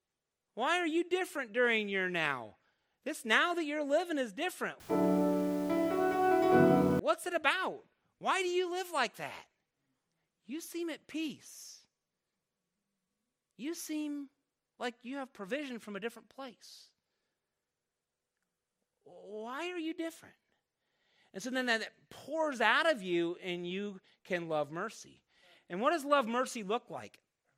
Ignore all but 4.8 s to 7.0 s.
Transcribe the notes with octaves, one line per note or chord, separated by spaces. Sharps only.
F#3 D4 E4 A4 D5
E4
F#4
F#4
E4
F#4
F#2 D3 B3 E4